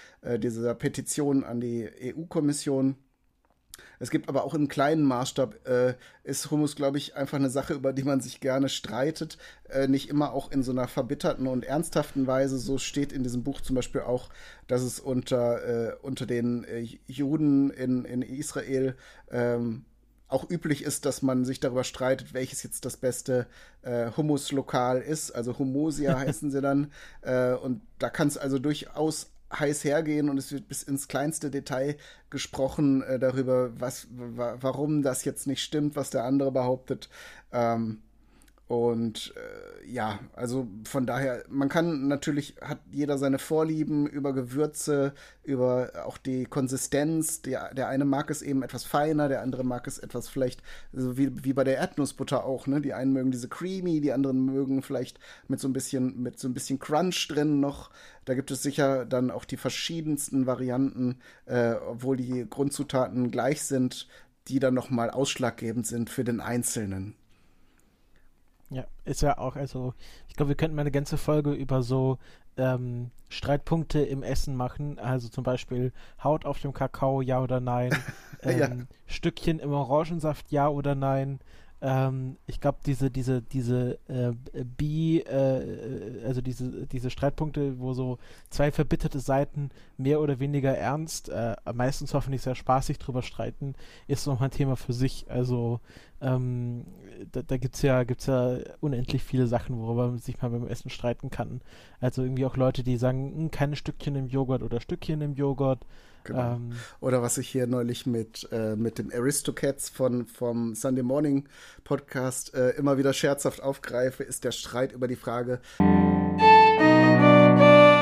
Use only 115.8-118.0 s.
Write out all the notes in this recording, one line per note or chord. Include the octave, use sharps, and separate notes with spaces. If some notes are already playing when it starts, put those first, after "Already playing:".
Already playing: F2 D3 G3
A4 A5
B2 F#3 D#4 D#5
D4 D5
D4 D5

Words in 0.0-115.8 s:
äh, dieser Petition an die EU-Kommission. Es gibt aber auch im kleinen Maßstab, äh, ist Hummus, glaube ich, einfach eine Sache, über die man sich gerne streitet. Äh, nicht immer auch in so einer verbitterten und ernsthaften Weise. So steht in diesem Buch zum Beispiel auch, dass es unter, äh, unter den äh, Juden in, in Israel ähm, auch üblich ist, dass man sich darüber streitet, welches jetzt das beste äh, Hummuslokal ist. Also Humosia heißen sie dann. Äh, und da kann es also durchaus heiß hergehen und es wird bis ins kleinste Detail gesprochen äh, darüber, was, warum das jetzt nicht stimmt, was der andere behauptet. Ähm, und äh, ja, also von daher, man kann natürlich, hat jeder seine Vorlieben über Gewürze, über auch die Konsistenz. Der, der eine mag es eben etwas feiner, der andere mag es etwas vielleicht, so wie, wie bei der Erdnussbutter auch, ne? Die einen mögen diese creamy, die anderen mögen vielleicht mit so ein bisschen, mit so ein bisschen Crunch drin noch. Da gibt es sicher dann auch die verschiedensten Varianten, äh, obwohl die Grundzutaten gleich sind, die dann nochmal ausschlaggebend sind für den Einzelnen. Ja, ist ja auch, also ich glaube, wir könnten mal eine ganze Folge über so ähm, Streitpunkte im Essen machen. Also zum Beispiel Haut auf dem Kakao, ja oder nein. Ähm, ja. Stückchen im Orangensaft, ja oder nein. Ähm, ich glaube, diese, diese, diese äh, Bi, äh, also diese, diese Streitpunkte, wo so zwei verbitterte Seiten mehr oder weniger ernst, äh, meistens hoffentlich sehr spaßig drüber streiten, ist nochmal ein Thema für sich. Also ähm, da, da gibt's ja, gibt's ja unendlich viele Sachen, worüber man sich mal beim Essen streiten kann. Also irgendwie auch Leute, die sagen, hm, keine Stückchen im Joghurt oder Stückchen im Joghurt. Genau. Ähm, Oder was ich hier neulich mit, äh, mit dem Aristocats von, vom Sunday Morning Podcast äh, immer wieder scherzhaft aufgreife, ist der Streit über die Frage,